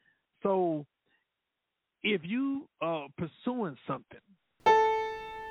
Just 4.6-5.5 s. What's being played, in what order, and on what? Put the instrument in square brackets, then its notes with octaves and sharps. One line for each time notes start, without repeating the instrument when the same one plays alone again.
[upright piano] A4